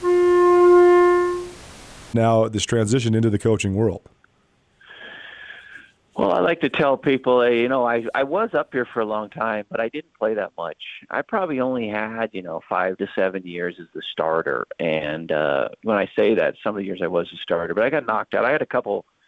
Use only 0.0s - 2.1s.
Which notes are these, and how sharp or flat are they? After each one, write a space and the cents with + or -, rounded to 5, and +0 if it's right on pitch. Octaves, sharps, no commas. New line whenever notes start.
F4 +25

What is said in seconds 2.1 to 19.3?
now this transition into the coaching world? Well, I like to tell people, you know, I I was up here for a long time, but I didn't play that much. I probably only had, you know, five to seven years as the starter. And uh, when I say that, some of the years I was a starter, but I got knocked out. I had a couple